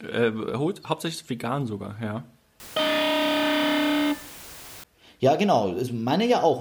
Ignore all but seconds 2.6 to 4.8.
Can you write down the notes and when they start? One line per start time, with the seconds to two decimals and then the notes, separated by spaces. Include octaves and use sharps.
2.77 D4 D#5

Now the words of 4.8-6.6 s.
Ja, genau. Meine ja auch.